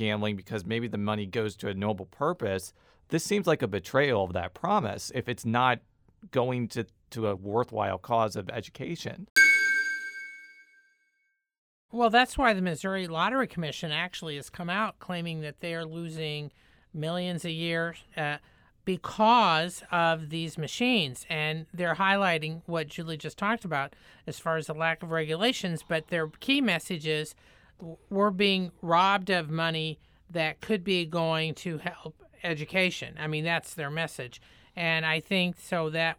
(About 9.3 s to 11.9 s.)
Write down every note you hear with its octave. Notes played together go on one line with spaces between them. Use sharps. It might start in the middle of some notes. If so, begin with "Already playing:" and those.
G6 C#7